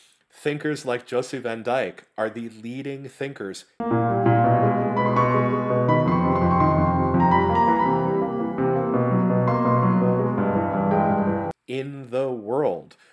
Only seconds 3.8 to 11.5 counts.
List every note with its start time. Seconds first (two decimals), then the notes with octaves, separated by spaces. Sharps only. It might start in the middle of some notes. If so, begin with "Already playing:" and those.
Already playing: A#3
3.91 A#2
4.08 G3
4.26 A#2
4.44 B2
4.63 G#3
4.80 G#3
4.97 B2 B5
5.06 C6
5.16 B2 C#6
5.34 G#3
5.52 G#3
5.70 B2
5.88 D#3 B5
6.06 F2 C6
6.12 C#6
6.24 C3
6.36 C6
6.42 F2
6.51 C#6
6.60 D#3 C6
6.78 F2
6.96 C3
7.14 F2
7.20 A#5
7.31 G3 B5
7.49 A#3
7.55 A#5
7.68 E3
7.79 B5
7.86 C3
8.03 G3
8.22 A#3
8.39 E3
8.58 C3
8.76 A#3
8.94 B2
9.11 F#3
9.30 B2
9.48 A#3 C6
9.65 B2
9.83 F#3
10.02 B2
10.19 G#3
10.38 G2
10.55 E3
10.73 G2
10.91 G#3 G5
11.09 G2
11.27 E3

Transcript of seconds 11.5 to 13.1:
in the world